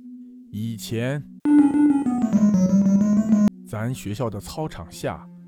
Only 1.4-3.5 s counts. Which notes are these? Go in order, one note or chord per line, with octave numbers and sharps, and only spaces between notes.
D4
C#4
D4
C#4
B3
A3
G3
G#3
F#3
G3
G3
G#3
A3
G#3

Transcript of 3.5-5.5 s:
咱学校的操场下……”